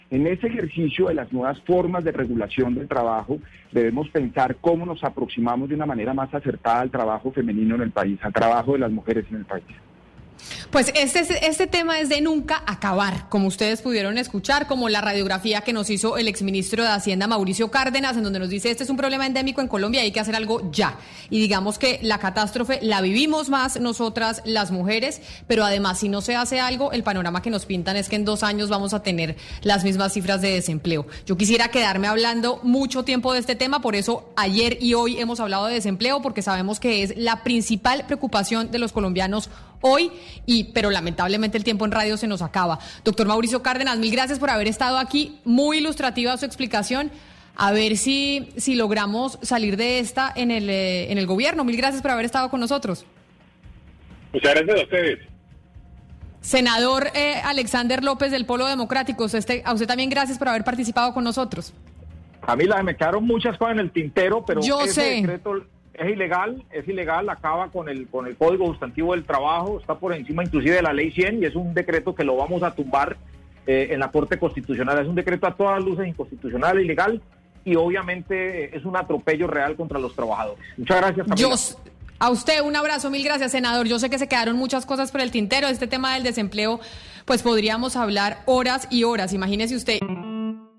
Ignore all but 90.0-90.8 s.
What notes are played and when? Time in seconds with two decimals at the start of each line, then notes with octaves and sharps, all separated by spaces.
90.01 G3
90.09 F#3
90.16 F3
90.23 A3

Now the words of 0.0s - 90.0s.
en ese ejercicio de las nuevas formas de regulación del trabajo debemos pensar cómo nos aproximamos de una manera más acertada al trabajo femenino en el país, al trabajo de las mujeres en el país. Pues este, este tema es de nunca acabar, como ustedes pudieron escuchar, como la radiografía que nos hizo el exministro de Hacienda Mauricio Cárdenas, en donde nos dice este es un problema endémico en Colombia y hay que hacer algo ya. Y digamos que la catástrofe la vivimos más nosotras las mujeres, pero además si no se hace algo, el panorama que nos pintan es que en dos años vamos a tener las mismas cifras de desempleo. Yo quisiera quedarme hablando mucho tiempo de este tema, por eso ayer y hoy hemos hablado de desempleo, porque sabemos que es la principal preocupación de los colombianos hoy, y, pero lamentablemente el tiempo en radio se nos acaba. Doctor Mauricio Cárdenas, mil gracias por haber estado aquí. Muy ilustrativa su explicación. A ver si, si logramos salir de esta en el, eh, en el gobierno. Mil gracias por haber estado con nosotros. Muchas gracias a ustedes. Senador eh, Alexander López del Polo Democrático, usted, a usted también gracias por haber participado con nosotros. Camila, me quedaron muchas cosas en el tintero, pero Yo ese sé. decreto es ilegal, es ilegal, acaba con el con el Código Sustantivo del Trabajo, está por encima inclusive de la Ley 100 y es un decreto que lo vamos a tumbar eh, en la Corte Constitucional. Es un decreto a todas luces inconstitucional, ilegal y obviamente es un atropello real contra los trabajadores. Muchas gracias. Camila. A usted un abrazo, mil gracias, senador. Yo sé que se quedaron muchas cosas por el tintero. Este tema del desempleo, pues podríamos hablar horas y horas, imagínese usted.